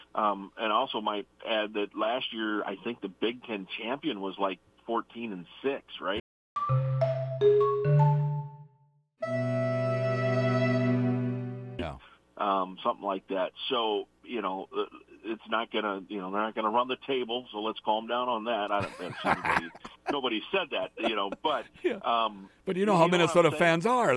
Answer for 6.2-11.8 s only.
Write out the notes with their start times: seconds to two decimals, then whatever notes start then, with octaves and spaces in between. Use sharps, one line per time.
6.56 D6
6.69 C3
7.01 E5
7.41 G#4
7.61 C#6
7.85 D3
7.99 A5
9.23 B2 G3 B3 E5